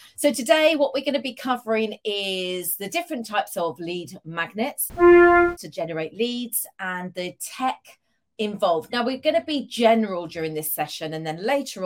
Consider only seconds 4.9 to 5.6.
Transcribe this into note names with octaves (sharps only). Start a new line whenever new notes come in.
F4